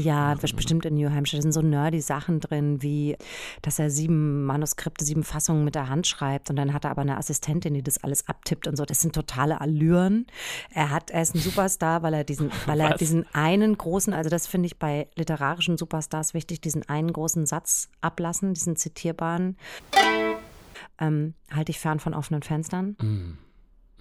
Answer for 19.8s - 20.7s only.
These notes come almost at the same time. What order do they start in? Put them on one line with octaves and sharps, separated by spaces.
D4 G4 A3 E4